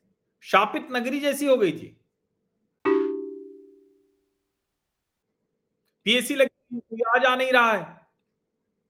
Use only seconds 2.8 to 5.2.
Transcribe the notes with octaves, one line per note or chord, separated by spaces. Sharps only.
D4 E4 F#4 G4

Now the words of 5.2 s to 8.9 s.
पीएससी लगी, कोई आ जा नहीं रहा है।